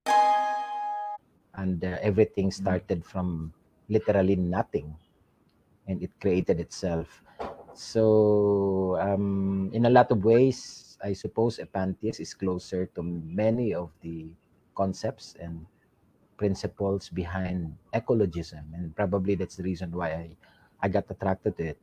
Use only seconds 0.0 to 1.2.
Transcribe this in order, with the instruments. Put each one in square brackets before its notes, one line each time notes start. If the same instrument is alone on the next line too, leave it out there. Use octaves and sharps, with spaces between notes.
[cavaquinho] D#5 G#5 C6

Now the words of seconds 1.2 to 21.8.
and uh, everything mm-hmm. started from literally nothing, and it created itself. So, um, in a lot of ways, I suppose a pantheist is closer to many of the concepts and principles behind ecologism, and probably that's the reason why I, I got attracted to it.